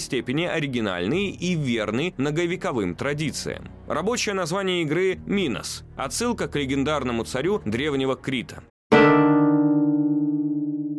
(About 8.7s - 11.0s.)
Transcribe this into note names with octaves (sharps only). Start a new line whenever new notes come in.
D3 D#3 D4 E5